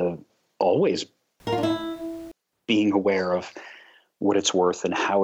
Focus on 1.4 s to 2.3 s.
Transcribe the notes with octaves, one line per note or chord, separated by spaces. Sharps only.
A#4
F4
D4
E4